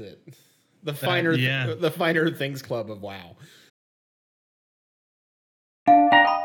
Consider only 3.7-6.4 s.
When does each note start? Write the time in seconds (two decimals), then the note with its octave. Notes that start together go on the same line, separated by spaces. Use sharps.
5.87 D4 F5
6.12 D4 G5 A#5
6.25 D#5 G5 B5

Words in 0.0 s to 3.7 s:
it. The finer, yeah. the finer things club of WoW.